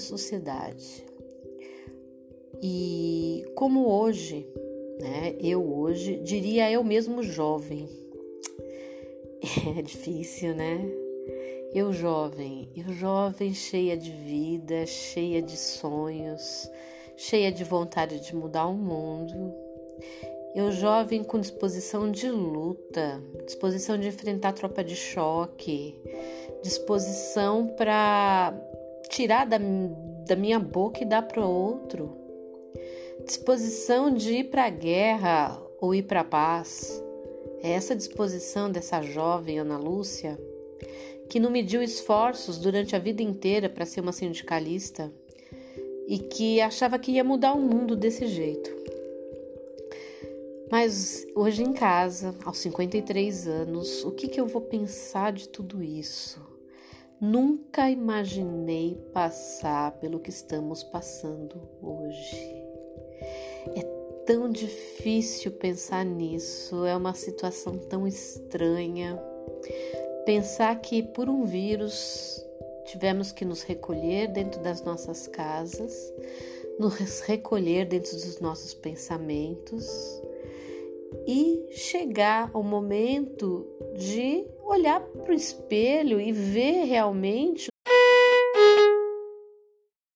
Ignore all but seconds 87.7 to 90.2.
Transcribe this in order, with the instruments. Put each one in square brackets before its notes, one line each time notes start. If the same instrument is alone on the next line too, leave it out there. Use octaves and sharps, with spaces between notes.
[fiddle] B4
G#4